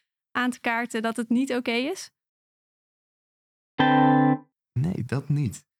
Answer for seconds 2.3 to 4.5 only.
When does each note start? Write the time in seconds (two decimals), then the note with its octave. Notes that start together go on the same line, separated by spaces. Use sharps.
3.79 D3 C4 B4 G5 A5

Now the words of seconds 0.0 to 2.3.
aan te kaarten dat het niet oké is?